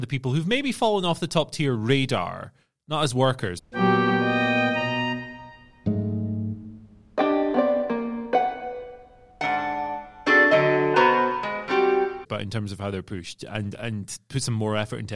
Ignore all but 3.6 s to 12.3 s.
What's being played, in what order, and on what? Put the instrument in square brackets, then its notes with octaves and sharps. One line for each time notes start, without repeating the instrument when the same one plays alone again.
[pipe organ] A#2 B3 G5 [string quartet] F#3 G4
[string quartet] D#5
[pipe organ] B2 A#5
[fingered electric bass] G#2 F#3 G#3 A3
[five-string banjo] D4 G4 D#5
B3 C4 D5
A#3
B4 F#5
[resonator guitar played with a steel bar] G#2 B3 D4 F#5
C4 D4 F#4 G#4 A4 D5
D3 F#3 D#5
B2 B3 F#4 B4 C5 A#5
G#3
G3 C4 F#4 G4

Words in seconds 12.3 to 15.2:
but in terms of how they're pushed, and, and put some more effort into